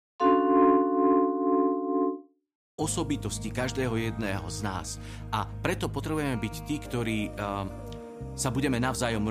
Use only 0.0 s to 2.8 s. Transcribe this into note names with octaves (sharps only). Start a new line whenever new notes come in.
C#4 D4 F#4 A4 F5 C6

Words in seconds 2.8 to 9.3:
osobitosti každého jedného z nás. A preto potrebujeme byť tí, ktorí sa budeme navzájom